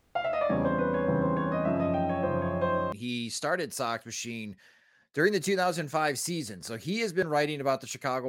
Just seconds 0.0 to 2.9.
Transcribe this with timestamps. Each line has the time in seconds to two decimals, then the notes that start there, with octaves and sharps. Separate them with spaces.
0.15 F5
0.24 E5
0.33 D#5
0.41 D5
0.49 E2 C#3 E3 G3 C4 C#5
0.65 C5
0.78 B4
0.94 C#5
1.08 E2 C#3 E3 G3 C4
1.22 C5
1.37 C#5
1.52 D#5
1.65 F#2 C#3 F3 E5
1.80 D#5
1.94 G5
2.09 C#5
2.23 F#2 C#3 F3 C5
2.42 C#5
2.61 C5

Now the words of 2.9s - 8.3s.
he started Sox Machine during the 2005 season. So he has been writing about the Chicago